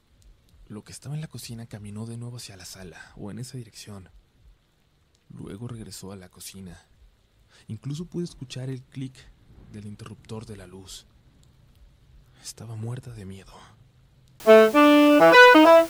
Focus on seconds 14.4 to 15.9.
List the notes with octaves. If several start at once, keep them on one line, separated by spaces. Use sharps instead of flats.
A3
D4
E3
B4
D#4
E4